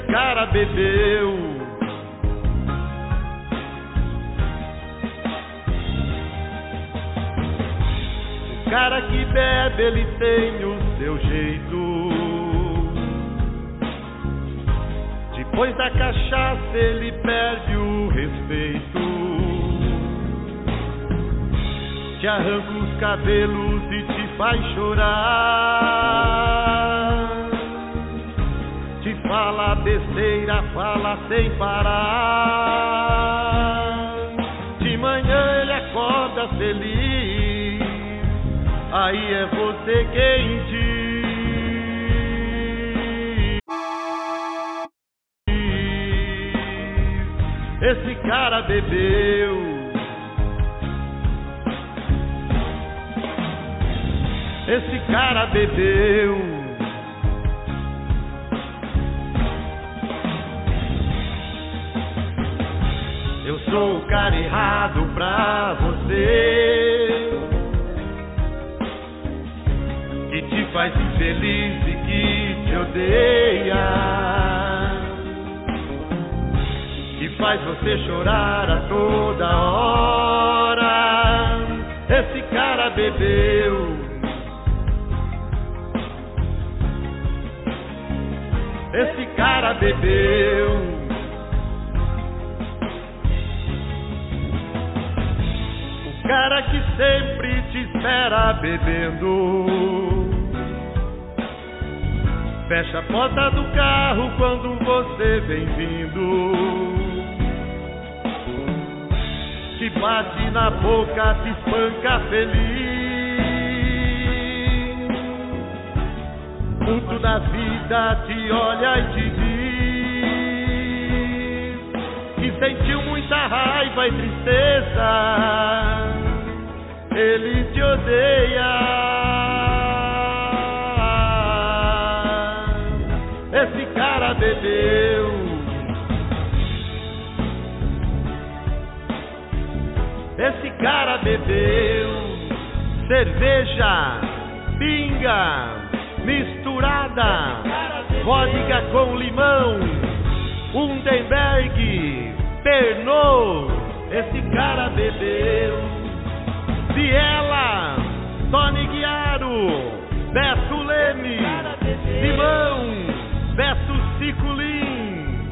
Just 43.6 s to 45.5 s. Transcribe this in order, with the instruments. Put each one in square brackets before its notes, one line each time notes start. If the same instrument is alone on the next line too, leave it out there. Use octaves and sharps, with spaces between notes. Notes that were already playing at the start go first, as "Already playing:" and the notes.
[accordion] E4 E5 G#5 A5 C#6 D6